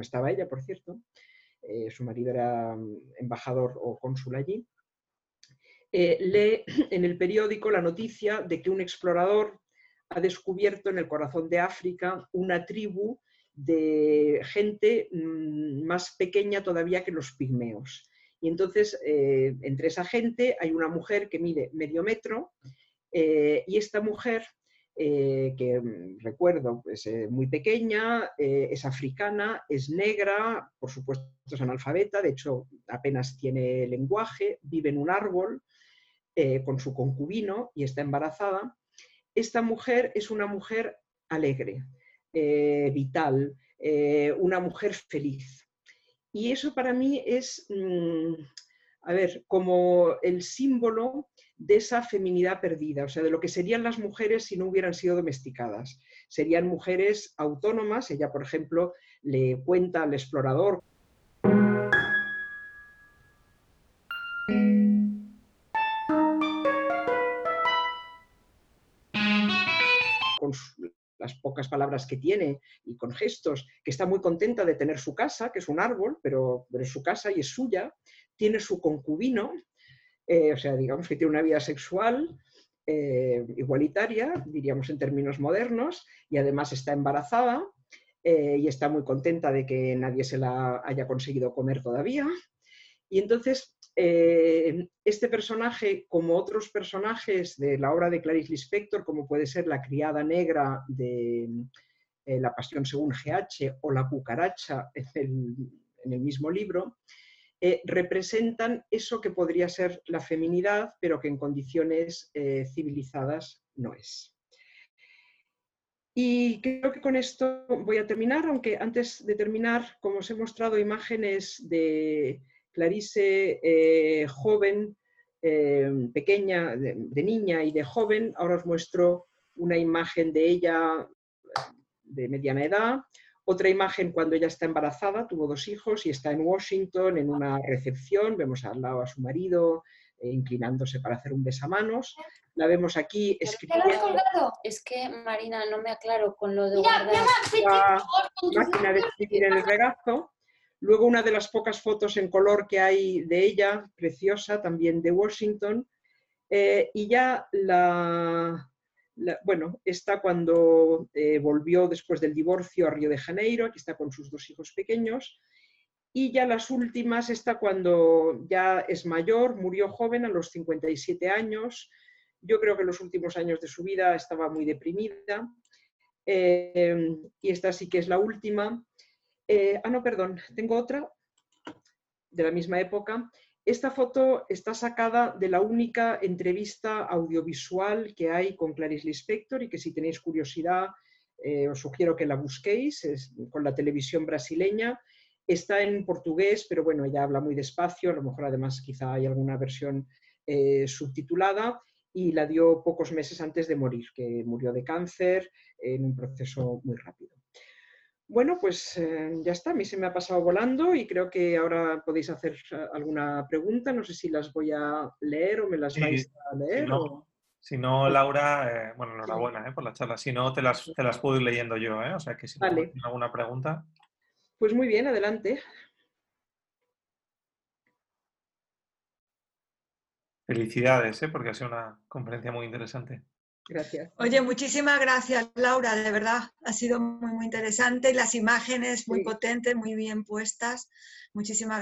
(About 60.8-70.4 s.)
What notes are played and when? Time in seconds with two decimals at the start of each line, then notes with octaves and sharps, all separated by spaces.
61.44 B2 G#3
61.93 G#6
64.11 F6
64.49 G#3 B3
65.75 A5
66.09 D#4
66.41 D6
66.65 C#5
66.90 F5
67.08 B4
67.45 E5
67.65 B5
69.15 G#3
69.49 F#4
69.67 E4
69.81 B4
70.02 A5
70.22 C6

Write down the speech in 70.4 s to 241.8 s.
con las pocas palabras que tiene y con gestos, que está muy contenta de tener su casa, que es un árbol, pero, es su casa y es suya, tiene su concubino, eh, o sea, digamos que tiene una vida sexual eh, igualitaria, diríamos en términos modernos, y además está embarazada eh, y está muy contenta de que nadie se la haya conseguido comer todavía. Y entonces eh, este personaje, como otros personajes de la obra de Clarice Lispector, como puede ser la criada negra de eh, La Pasión según GH o la cucaracha en el, mismo libro, representan eso que podría ser la feminidad, pero que en condiciones civilizadas no es. Y creo que con esto voy a terminar, aunque antes de terminar, como os he mostrado imágenes de, Clarice eh, joven, eh, pequeña, de, niña y de joven. Ahora os muestro una imagen de ella de mediana edad, otra imagen cuando ella está embarazada, tuvo dos hijos y está en Washington en una recepción. Vemos al lado a su marido inclinándose para hacer un besamanos. La vemos aquí escribiendo. Es que, Marina, no me aclaro con lo de la máquina de escribir en el regazo. Luego una de las pocas fotos en color que hay de ella, preciosa, también de Washington. Eh, y ya la, bueno, está cuando eh, volvió después del divorcio a Río de Janeiro, aquí está con sus dos hijos pequeños. Y ya las últimas está cuando ya es mayor, murió joven a los 57 años. Yo creo que en los últimos años de su vida estaba muy deprimida. Eh, y esta sí que es la última. Eh, ah, no, perdón, tengo otra de la misma época. Esta foto está sacada de la única entrevista audiovisual que hay con Clarice Lispector y que si tenéis curiosidad eh, os sugiero que la busquéis, es con la televisión brasileña. Está en portugués, pero bueno, ella habla muy despacio, a lo mejor además quizá hay alguna versión eh, subtitulada y la dio pocos meses antes de morir, que murió de cáncer en un proceso muy rápido. Bueno, pues eh, ya está, a mí se me ha pasado volando y creo que ahora podéis hacer eh, alguna pregunta. No sé si las voy a leer o me las vais a leer. Si no, Laura, eh, bueno, enhorabuena por la charla. Si no, te las, te las puedo ir leyendo yo, o sea que si vale. alguna pregunta. Pues muy bien, adelante. Felicidades, porque ha sido una conferencia muy interesante. Gracias. Oye, muchísimas gracias, Laura, de verdad. Ha sido muy, muy interesante. Las imágenes muy potentes, muy bien puestas. Muchísimas